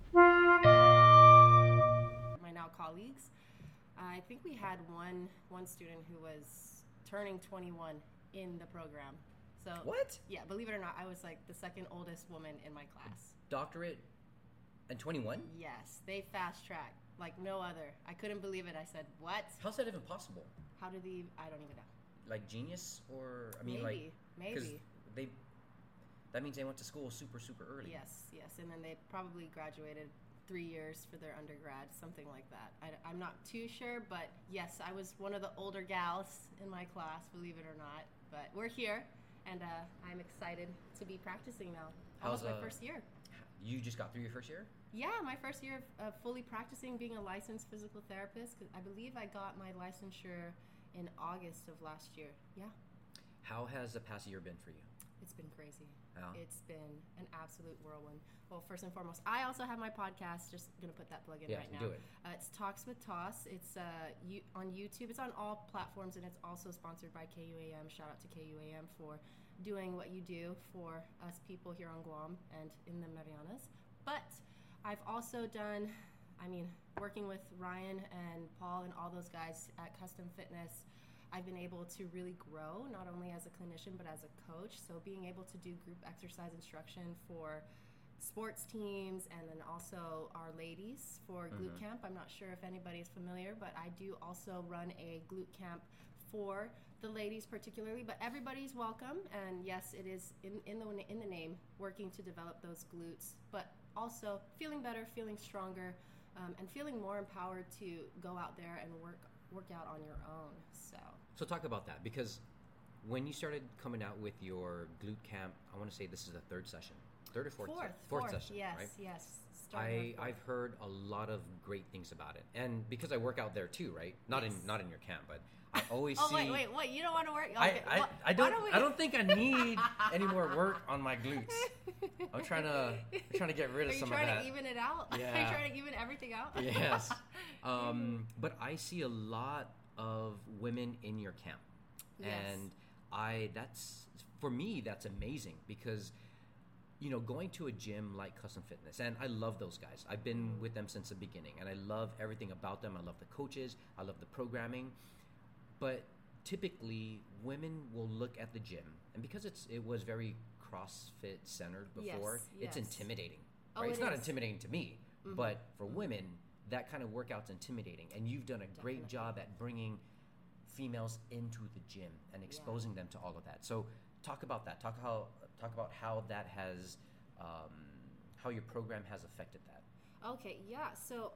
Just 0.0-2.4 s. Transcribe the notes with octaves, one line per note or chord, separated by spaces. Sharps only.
F4
A#2 D#5 D6